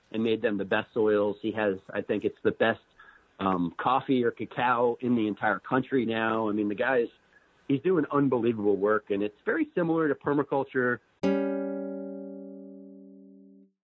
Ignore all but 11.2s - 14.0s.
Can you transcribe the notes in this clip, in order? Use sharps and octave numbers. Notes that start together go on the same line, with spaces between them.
G3 C#4